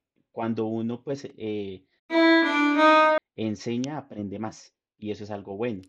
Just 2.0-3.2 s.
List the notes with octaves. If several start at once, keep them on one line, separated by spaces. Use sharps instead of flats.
E4
D4
D#4